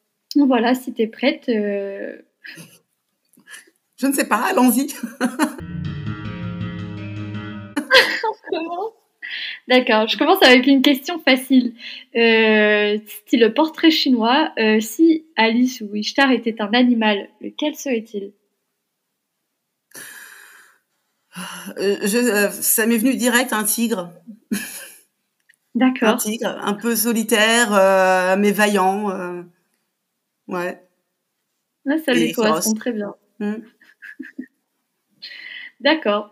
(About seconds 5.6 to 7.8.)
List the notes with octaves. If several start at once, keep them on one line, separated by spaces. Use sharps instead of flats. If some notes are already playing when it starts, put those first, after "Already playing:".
Already playing: F2 D#3
D3
G#2
G#2
G#2 F3
G#2
G#2
G#2
G#2 G3
G#2
G#2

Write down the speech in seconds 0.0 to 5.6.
voilà, si t'es prête. euh, Je ne sais pas, allons-y.